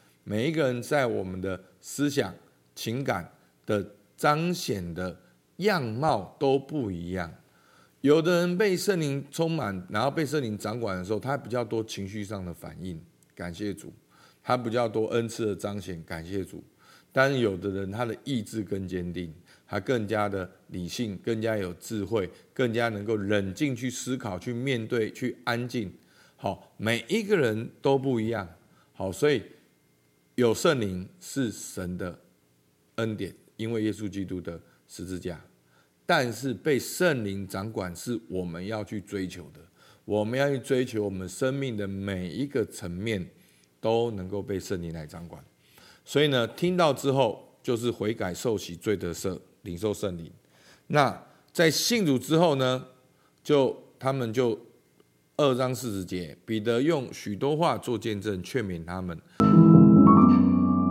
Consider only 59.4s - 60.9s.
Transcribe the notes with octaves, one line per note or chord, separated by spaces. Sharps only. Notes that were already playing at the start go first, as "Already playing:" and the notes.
Already playing: G#1 E6
E3
G#1
F#2
C#6
B3 D6